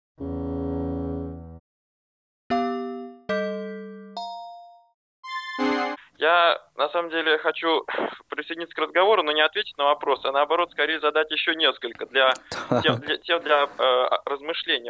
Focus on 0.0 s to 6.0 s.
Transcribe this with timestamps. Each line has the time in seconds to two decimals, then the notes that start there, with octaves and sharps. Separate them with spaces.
0.20 E2 C#3
2.50 B3 G4 F5 D6
3.29 G3 A4 D#5 D6 G6 B6
4.17 F5 A#5
5.23 C6 A6
5.58 C4 D4 G#4 F#5 C6 C7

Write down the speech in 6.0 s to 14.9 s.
Я, на самом деле, хочу присоединиться к разговору, но не ответить на вопрос, а наоборот, скорее задать еще несколько для тем для, тем для э, размышлений.